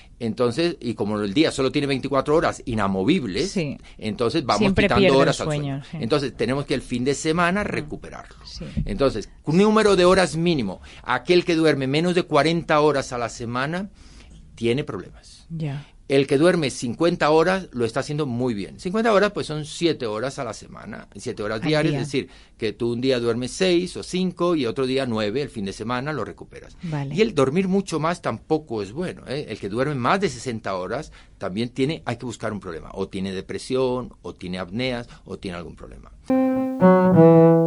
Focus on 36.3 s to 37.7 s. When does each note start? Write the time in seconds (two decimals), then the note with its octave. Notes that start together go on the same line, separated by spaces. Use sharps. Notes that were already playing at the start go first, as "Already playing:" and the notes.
Already playing: C4
36.81 F#3
37.16 E3